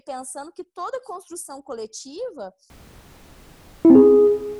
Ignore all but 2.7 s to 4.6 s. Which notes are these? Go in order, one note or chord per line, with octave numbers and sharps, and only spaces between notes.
E4
C4
G#4